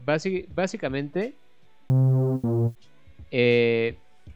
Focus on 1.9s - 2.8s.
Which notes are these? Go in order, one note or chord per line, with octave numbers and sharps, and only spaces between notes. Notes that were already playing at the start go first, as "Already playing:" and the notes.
Already playing: C3
A#2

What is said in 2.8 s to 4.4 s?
eh,